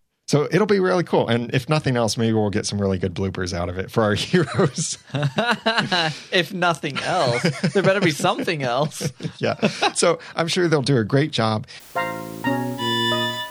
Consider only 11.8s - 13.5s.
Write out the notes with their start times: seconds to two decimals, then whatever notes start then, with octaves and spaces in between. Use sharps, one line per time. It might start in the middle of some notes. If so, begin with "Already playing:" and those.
11.96 A1 C5 F5 A#5
12.44 B2 C#4 A#5
12.79 A#2 B5 A6
13.12 D#5